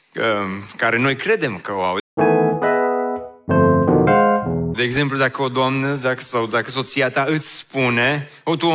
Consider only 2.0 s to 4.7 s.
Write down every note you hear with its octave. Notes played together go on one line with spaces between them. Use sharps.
D#3 E3 A3 B3 G#5
B3 G#4 B4 D#5 E5
G1 F2 A3 C5
E2 B2 D3 D#3 F3
G#3 C5 F5 F#5
B1 E2